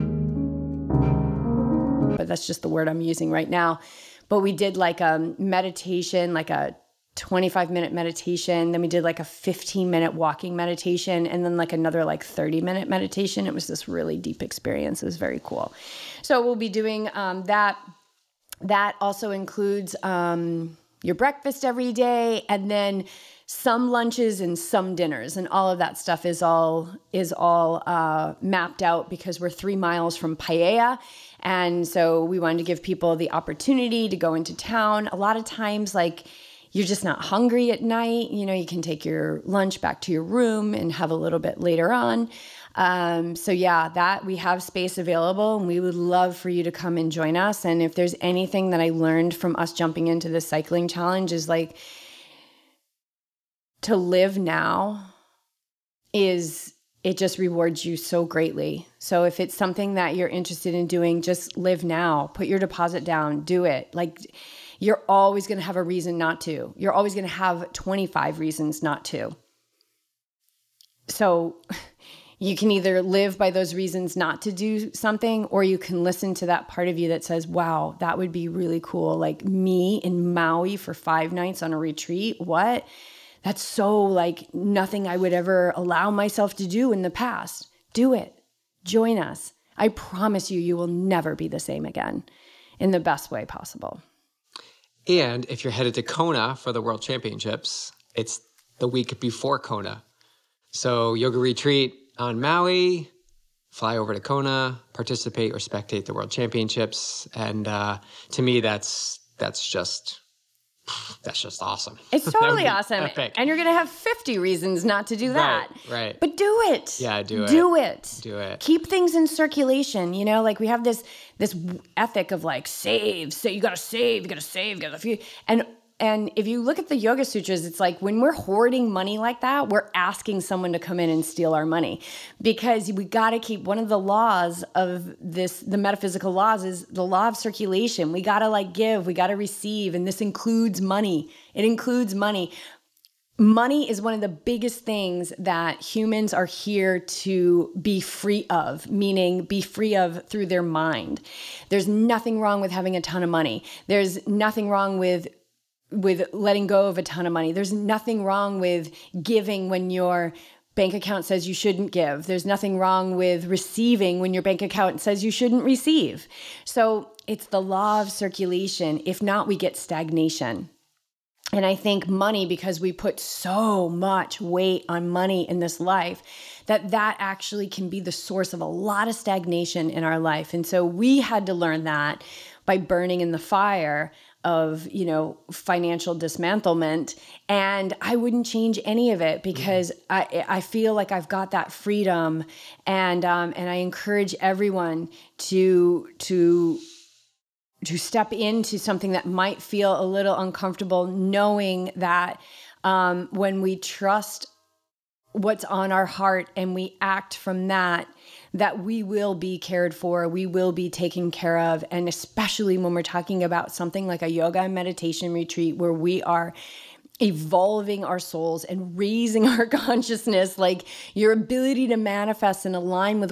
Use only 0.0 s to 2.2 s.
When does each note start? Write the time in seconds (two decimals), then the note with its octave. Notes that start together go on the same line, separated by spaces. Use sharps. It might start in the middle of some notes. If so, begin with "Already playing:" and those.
Already playing: D#2 D#3 G#3 D#4
0.35 C#4
0.90 C#2 C3 D#3
1.44 A#3
1.57 C4
1.71 D#4
1.84 C#4
1.98 C#3 G#3 D#4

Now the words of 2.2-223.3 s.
but that's just the word I'm using right now. But we did like a meditation, like a 25 minute meditation. Then we did like a 15 minute walking meditation and then like another like 30 minute meditation. It was this really deep experience. It was very cool. So we'll be doing um, that. That also includes um, your breakfast every day and then some lunches and some dinners and all of that stuff is all is all uh, mapped out because we're three miles from Paia and so we wanted to give people the opportunity to go into town a lot of times like you're just not hungry at night you know you can take your lunch back to your room and have a little bit later on um, so yeah that we have space available and we would love for you to come and join us and if there's anything that i learned from us jumping into the cycling challenge is like to live now is it just rewards you so greatly. So if it's something that you're interested in doing, just live now. Put your deposit down, do it. Like you're always going to have a reason not to. You're always going to have 25 reasons not to. So you can either live by those reasons not to do something or you can listen to that part of you that says, "Wow, that would be really cool. Like me in Maui for 5 nights on a retreat. What?" That's so like nothing I would ever allow myself to do in the past. Do it. Join us. I promise you, you will never be the same again in the best way possible. And if you're headed to Kona for the World Championships, it's the week before Kona. So, yoga retreat on Maui, fly over to Kona, participate or spectate the World Championships. And uh, to me, that's that's just that's just awesome. It's totally awesome. Epic. And you're going to have 50 reasons not to do that. Right, right. But do it. Yeah, do it. Do it. Do it. Keep things in circulation, you know, like we have this this ethic of like save, so you got to save, you got to save, you got to and and if you look at the Yoga Sutras, it's like when we're hoarding money like that, we're asking someone to come in and steal our money because we got to keep one of the laws of this, the metaphysical laws is the law of circulation. We got to like give, we got to receive, and this includes money. It includes money. Money is one of the biggest things that humans are here to be free of, meaning be free of through their mind. There's nothing wrong with having a ton of money. There's nothing wrong with with letting go of a ton of money. There's nothing wrong with giving when your bank account says you shouldn't give. There's nothing wrong with receiving when your bank account says you shouldn't receive. So it's the law of circulation. If not, we get stagnation. And I think money, because we put so much weight on money in this life, that that actually can be the source of a lot of stagnation in our life. And so we had to learn that by burning in the fire of you know financial dismantlement and i wouldn't change any of it because mm-hmm. i i feel like i've got that freedom and um and i encourage everyone to to to step into something that might feel a little uncomfortable knowing that um, when we trust what's on our heart and we act from that that we will be cared for, we will be taken care of. And especially when we're talking about something like a yoga and meditation retreat where we are evolving our souls and raising our consciousness, like your ability to manifest and align with